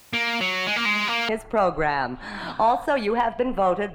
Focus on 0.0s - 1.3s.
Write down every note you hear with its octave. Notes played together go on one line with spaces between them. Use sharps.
A#3
F#3
G#3
A#3
G#3
A#3